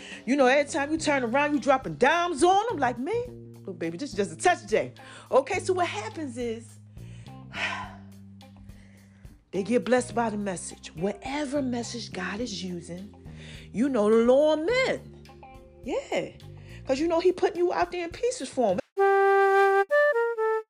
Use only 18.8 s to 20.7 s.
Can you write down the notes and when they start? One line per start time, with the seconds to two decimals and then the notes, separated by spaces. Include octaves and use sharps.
18.97 G4
19.90 D5
20.14 A#4
20.37 A4